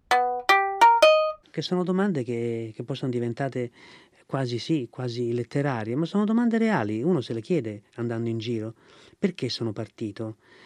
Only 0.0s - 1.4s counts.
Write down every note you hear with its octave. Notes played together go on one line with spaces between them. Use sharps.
B3
G4
A#4
D#5